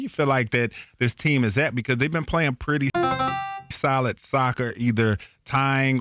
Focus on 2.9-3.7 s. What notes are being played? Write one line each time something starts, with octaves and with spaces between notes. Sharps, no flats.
F4
C4
C5
C4
G4